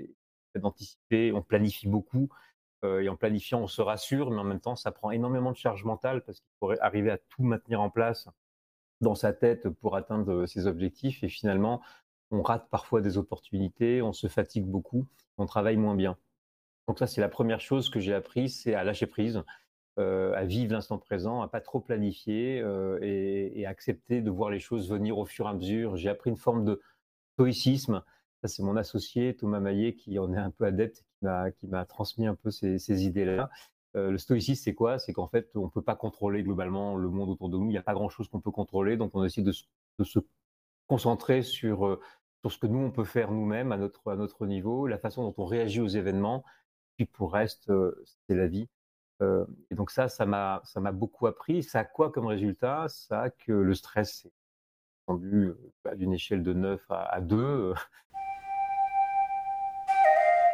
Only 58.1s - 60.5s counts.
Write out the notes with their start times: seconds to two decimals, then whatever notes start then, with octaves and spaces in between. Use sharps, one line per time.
58.14 G5
59.88 G5
60.05 D#5
60.17 F5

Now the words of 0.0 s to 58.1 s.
d'anticiper. On planifie beaucoup euh, et en planifiant, on se rassure, mais en même temps, ça prend énormément de charge mentale parce qu'il faudrait arriver à tout maintenir en place dans sa tête pour atteindre ses objectifs et finalement, on rate parfois des opportunités, on se fatigue beaucoup, on travaille moins bien. Donc ça, c'est la première chose que j'ai appris, c'est à lâcher prise. Euh, à vivre l'instant présent, à pas trop planifier euh, et, et, accepter de voir les choses venir au fur et à mesure. J'ai appris une forme de stoïcisme. Ça, c'est mon associé Thomas Maillet qui en est un peu adepte, m'a qui m'a transmis un peu ces, ces idées-là. Euh, le stoïcisme, c'est quoi? C'est qu'en fait, on peut pas contrôler globalement le monde autour de nous. Il n'y a pas grand-chose qu'on peut contrôler, donc on essaie de, de se concentrer sur euh, sur ce que nous on peut faire nous-mêmes à notre à notre niveau, la façon dont on réagit aux événements. Puis pour reste, euh, c'est la vie. Euh, et donc ça, ça m'a, ça m'a beaucoup appris. Ça a quoi comme résultat? Ça a que le stress est tendu bah, d'une échelle de 9 à, à 2,